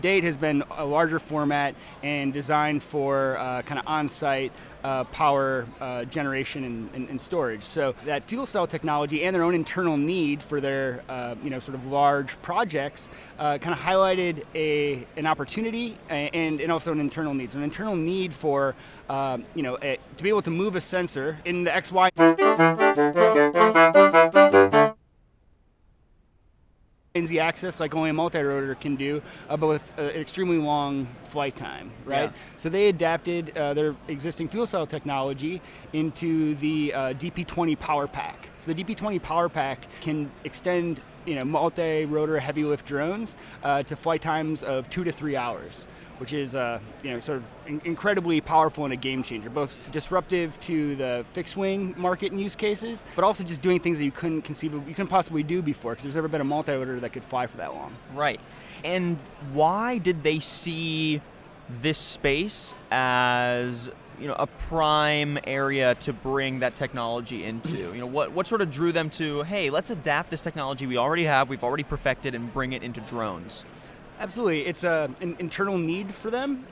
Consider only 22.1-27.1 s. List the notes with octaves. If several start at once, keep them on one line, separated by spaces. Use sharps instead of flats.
E3
A3 D4 G4
E3
A3 D4 G4
D3
F3 A3
D3
F3 A3
E3
G3 D4
E3
G3 D4
G2
D3 A3